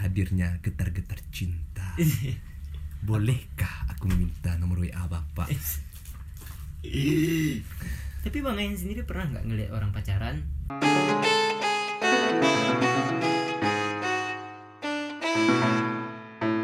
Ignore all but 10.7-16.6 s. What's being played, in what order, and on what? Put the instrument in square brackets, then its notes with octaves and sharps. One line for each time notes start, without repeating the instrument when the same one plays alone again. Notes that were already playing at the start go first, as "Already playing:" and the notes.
Already playing: [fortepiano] C#3
[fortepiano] D3 [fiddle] G#4
[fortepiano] F#3
G#3
[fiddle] A4
G#4
[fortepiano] A3 [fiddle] F#4
[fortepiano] B3
A3
E3
[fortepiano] C#3 [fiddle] E4
[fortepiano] A2
B2
[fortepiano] B2 [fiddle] F#4
[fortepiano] C#3
E3
[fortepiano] E3 [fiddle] G#4
[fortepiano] G#2 [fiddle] G#4
[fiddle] F#4
D4
E4
[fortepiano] A2
B2
A2
A2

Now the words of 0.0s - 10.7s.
hadirnya getar-getar cinta. Bolehkah aku meminta nomor WA Bapak? Tapi bang Ayan sendiri pernah nggak ngeliat orang pacaran